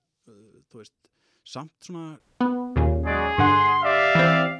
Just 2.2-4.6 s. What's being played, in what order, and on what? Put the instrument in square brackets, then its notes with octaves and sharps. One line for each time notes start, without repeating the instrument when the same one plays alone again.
[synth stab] B3
D#2 A#2 C#3
[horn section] F#3 G#3 D5 [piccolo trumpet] G#4
[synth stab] G2 D3 F#5 [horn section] C6
[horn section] G4 D5 E5 [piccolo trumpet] F5
[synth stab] E3 C4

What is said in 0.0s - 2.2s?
uh, þú veist, samt svona